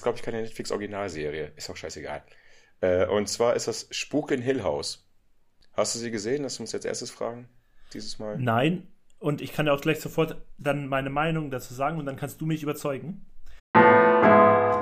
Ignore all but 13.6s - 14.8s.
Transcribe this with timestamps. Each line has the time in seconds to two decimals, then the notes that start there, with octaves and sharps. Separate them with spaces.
13.75 A2 F3 B3
14.22 G#2 F3 G#3 B3 E4